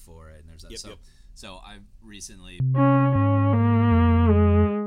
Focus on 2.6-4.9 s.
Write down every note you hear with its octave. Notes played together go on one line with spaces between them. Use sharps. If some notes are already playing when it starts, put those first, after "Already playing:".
Already playing: C3
C#4
G#2 C#4
A#3
F2
G#3